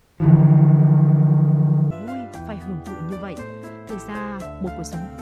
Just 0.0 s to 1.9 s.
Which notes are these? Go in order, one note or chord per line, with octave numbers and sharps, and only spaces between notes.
D3 E3 F3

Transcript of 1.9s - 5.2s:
vui, phải hưởng thụ như vậy. Thực ra, một cuộc sống